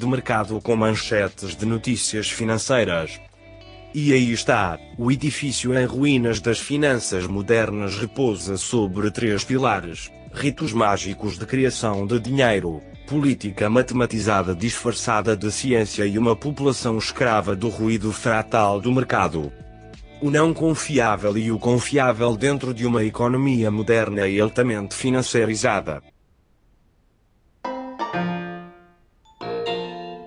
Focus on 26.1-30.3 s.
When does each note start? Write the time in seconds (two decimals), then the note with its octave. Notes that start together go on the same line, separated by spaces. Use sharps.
27.64 C4 B5
27.99 A4 D5 A#5
28.13 F3
29.25 A5
29.41 A#1 G#4 A#4 D#5
29.66 F3 F5 A#5
29.84 B3 A4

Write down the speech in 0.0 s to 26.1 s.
de mercado com manchetes de notícias financeiras, e aí está, o edifício em ruínas das finanças modernas repousa sobre três pilares: ritos mágicos de criação de dinheiro, política matematizada disfarçada de ciência e uma população escrava do ruído fratal do mercado. O não confiável e o confiável dentro de uma economia moderna e altamente financiarizada.